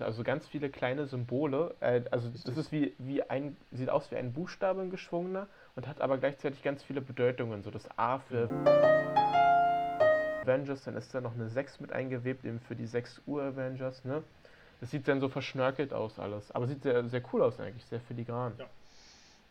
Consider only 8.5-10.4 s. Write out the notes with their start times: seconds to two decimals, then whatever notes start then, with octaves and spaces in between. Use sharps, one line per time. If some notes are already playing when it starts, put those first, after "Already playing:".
Already playing: D3 F3 C4
8.66 D5
8.83 D#5
9.16 G#5
9.33 F5
10.00 D#5